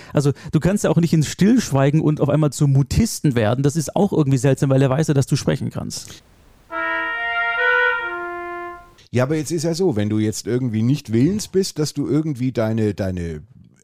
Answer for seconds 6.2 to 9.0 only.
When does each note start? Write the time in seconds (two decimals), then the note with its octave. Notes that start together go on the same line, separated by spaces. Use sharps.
6.72 E4 A#4
7.17 F5
7.57 B4
8.02 F4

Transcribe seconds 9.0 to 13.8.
Ja, aber jetzt ist ja so, wenn du jetzt irgendwie nicht willens bist, dass du irgendwie deine, deine